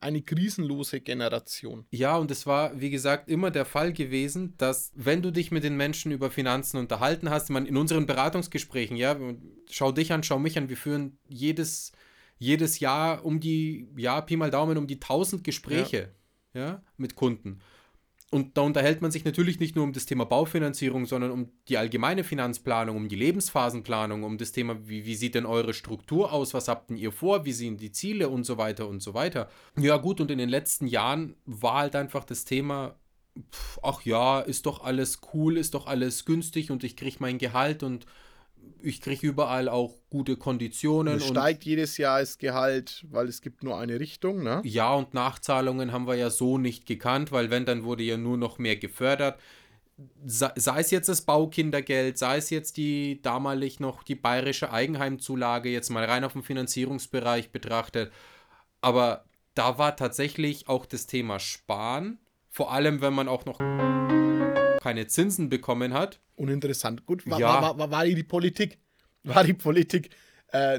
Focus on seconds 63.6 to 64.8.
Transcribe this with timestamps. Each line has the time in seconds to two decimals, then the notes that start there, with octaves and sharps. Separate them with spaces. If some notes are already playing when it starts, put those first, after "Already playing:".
Already playing: C#3
63.79 C4
64.09 D#4
64.40 C#4
64.56 C#5